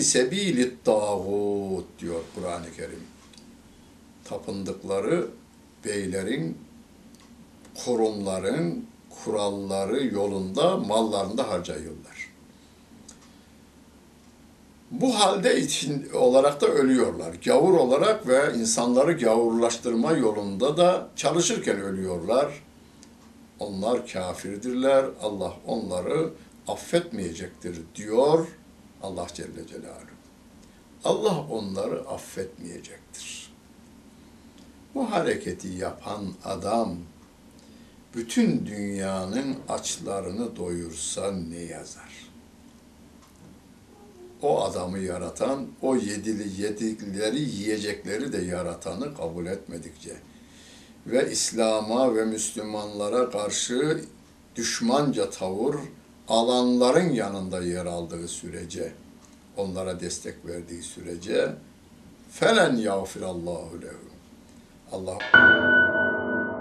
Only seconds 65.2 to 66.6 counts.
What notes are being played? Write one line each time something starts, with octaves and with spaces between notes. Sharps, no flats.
F#6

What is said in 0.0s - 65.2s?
sebilit tağut diyor Kur'an-ı Kerim. Tapındıkları beylerin, kurumların, kuralları yolunda mallarını da harcıyorlar. Bu halde için olarak da ölüyorlar. Gavur olarak ve insanları gavurlaştırma yolunda da çalışırken ölüyorlar. Onlar kafirdirler. Allah onları affetmeyecektir diyor Allah Celle Celaluhu. Allah onları affetmeyecektir. Bu hareketi yapan adam bütün dünyanın açlarını doyursa ne yazar? o adamı yaratan, o yedili yedikleri yiyecekleri de yaratanı kabul etmedikçe ve İslam'a ve Müslümanlara karşı düşmanca tavır alanların yanında yer aldığı sürece, onlara destek verdiği sürece felen yağfirallahu lehum. Allah